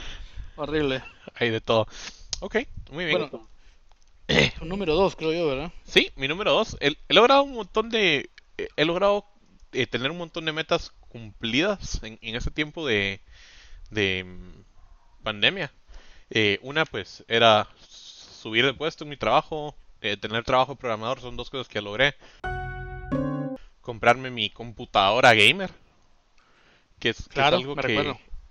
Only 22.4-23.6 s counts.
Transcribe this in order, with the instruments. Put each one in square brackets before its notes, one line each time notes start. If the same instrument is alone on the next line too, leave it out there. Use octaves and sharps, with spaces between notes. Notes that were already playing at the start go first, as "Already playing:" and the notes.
[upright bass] F1 B1 [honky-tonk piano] F#4 F#5 F#6
[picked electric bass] D3 [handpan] C4 C#4 C5 [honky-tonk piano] C#5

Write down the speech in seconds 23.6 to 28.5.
Comprarme mi computadora gamer. Que es, que es Claro, algo que recuerdo.